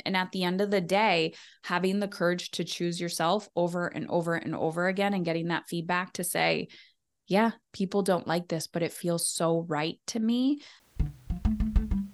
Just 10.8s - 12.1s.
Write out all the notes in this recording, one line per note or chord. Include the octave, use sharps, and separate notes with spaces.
D3
F3
A3
A3
A3
G3